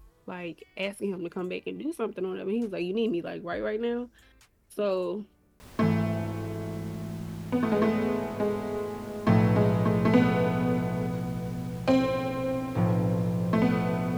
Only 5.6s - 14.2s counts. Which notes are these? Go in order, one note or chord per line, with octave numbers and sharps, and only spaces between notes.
G#1 G#2 E3 A3
B3
A3
G#3
A3
G#3
B1 A2 F3 A3
G#3
A3
A3
B3
C4
B1 A2 F3
A3
B3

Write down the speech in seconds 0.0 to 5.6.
like asking him to come back and do something on him. And he was like, You need me like right right now. So